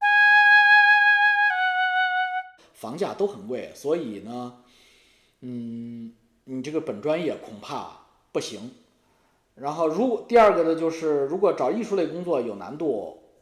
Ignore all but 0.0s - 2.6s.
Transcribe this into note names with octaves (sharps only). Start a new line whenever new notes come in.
G#5
F#5